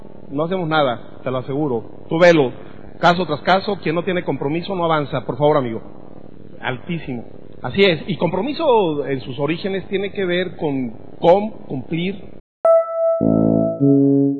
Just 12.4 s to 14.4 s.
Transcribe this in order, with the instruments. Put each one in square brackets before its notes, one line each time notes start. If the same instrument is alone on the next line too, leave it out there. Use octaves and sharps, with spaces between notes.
[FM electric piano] E5
[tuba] A1
C#3